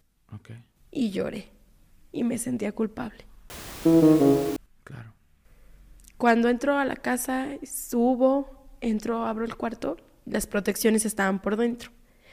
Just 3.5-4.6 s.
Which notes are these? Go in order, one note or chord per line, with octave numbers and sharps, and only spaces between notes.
E3
D#3
C#3